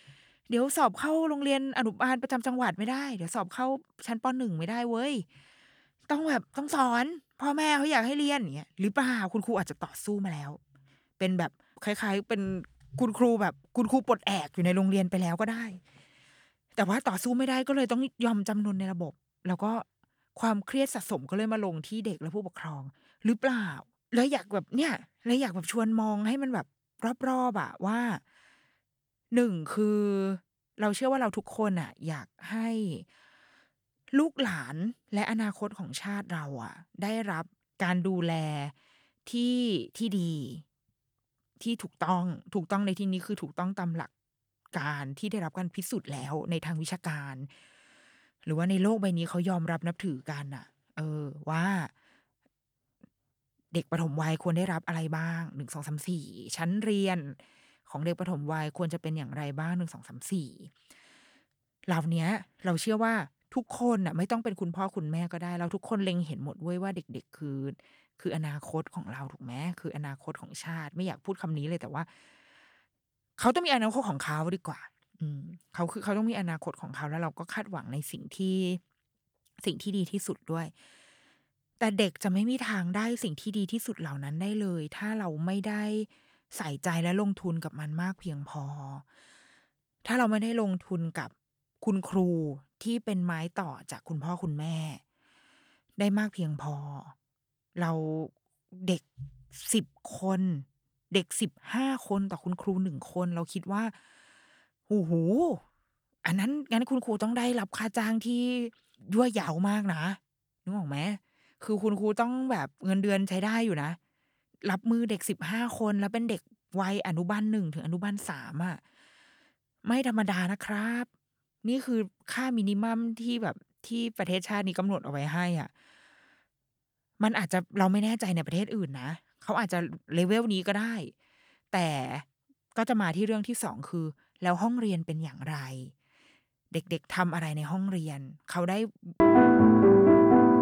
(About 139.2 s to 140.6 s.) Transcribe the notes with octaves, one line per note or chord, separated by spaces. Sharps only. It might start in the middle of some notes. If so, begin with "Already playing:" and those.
Already playing: A2 G3 E4
B3
A2
G3
E4
B3